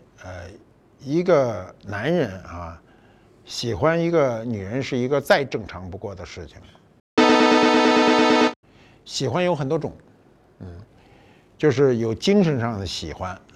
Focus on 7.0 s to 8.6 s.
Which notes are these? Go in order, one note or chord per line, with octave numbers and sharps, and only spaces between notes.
B3 D#4 A4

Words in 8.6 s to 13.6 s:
喜欢有很多种，嗯，就是有精神上的喜欢